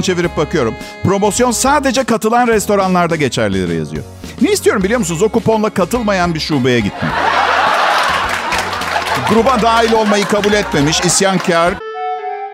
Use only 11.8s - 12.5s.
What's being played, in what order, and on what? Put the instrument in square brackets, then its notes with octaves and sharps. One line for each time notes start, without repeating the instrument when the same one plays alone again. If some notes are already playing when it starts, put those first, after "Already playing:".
Already playing: [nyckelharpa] A4
[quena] F#5
[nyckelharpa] G#4 [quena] F#5
[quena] G5